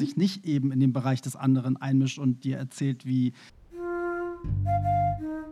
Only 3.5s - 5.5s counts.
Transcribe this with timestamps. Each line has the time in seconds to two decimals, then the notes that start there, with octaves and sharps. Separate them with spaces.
3.72 F4
4.44 G1 D3
4.66 F5
4.83 F5
5.19 D#4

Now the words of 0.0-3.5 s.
sich nicht eben in den Bereich des anderen einmischt und dir erzählt, wie